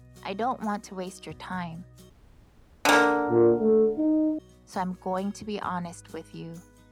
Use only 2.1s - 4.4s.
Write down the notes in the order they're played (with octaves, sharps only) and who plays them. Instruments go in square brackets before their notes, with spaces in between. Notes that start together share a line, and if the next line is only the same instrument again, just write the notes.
[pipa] D3 A#3
[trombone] A#2
A3
D#4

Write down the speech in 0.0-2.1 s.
I don't want to waste your time,